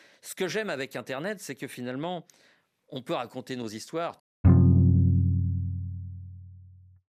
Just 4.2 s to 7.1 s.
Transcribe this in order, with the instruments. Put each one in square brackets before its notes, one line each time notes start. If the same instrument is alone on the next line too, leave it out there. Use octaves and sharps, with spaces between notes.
[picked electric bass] F#2 C3 F3